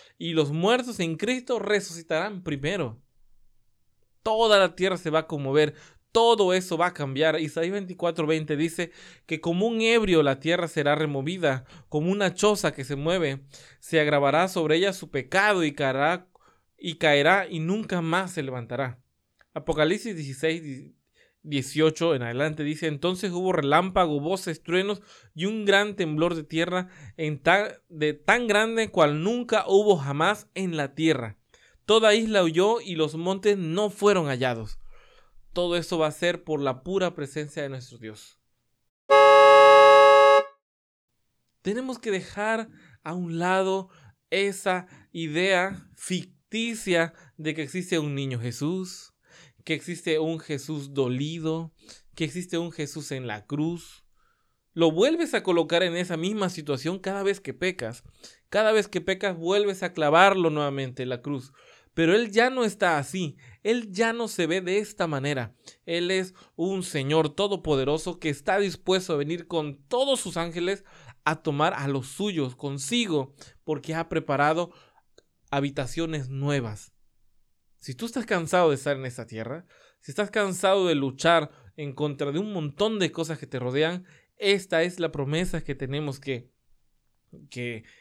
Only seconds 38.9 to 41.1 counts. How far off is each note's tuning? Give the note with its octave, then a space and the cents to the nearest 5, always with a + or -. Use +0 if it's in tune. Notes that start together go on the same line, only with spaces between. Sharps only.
G#4 +30 C#5 +0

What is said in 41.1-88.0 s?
Tenemos que dejar a un lado esa idea ficticia de que existe un niño Jesús, que existe un Jesús dolido, que existe un Jesús en la cruz. Lo vuelves a colocar en esa misma situación cada vez que pecas. Cada vez que pecas vuelves a clavarlo nuevamente en la cruz. Pero Él ya no está así, Él ya no se ve de esta manera. Él es un Señor todopoderoso que está dispuesto a venir con todos sus ángeles a tomar a los suyos consigo, porque ha preparado habitaciones nuevas. Si tú estás cansado de estar en esta tierra, si estás cansado de luchar en contra de un montón de cosas que te rodean, esta es la promesa que tenemos que, que,